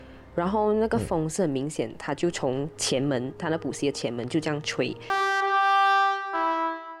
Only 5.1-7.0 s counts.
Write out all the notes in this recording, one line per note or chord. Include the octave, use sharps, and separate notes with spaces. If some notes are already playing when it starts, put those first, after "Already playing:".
Already playing: G4
G4
E4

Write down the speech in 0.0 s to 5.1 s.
然后那个风是很明显，他就从前门，他那补习的前门就这样吹，